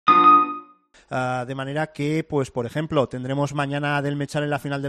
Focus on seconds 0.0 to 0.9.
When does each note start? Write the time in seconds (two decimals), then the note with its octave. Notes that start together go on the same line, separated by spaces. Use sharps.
0.08 F#3 B3 D4 F4 D#6
0.24 D#6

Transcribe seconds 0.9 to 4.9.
ah, de manera que, pues por ejemplo, tendremos mañana del Mechal en la final de